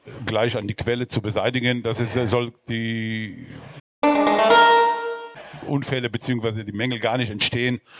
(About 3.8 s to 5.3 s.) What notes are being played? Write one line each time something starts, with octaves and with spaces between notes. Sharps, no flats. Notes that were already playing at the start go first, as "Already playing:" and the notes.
D4
G#3
G#3
A3
A#4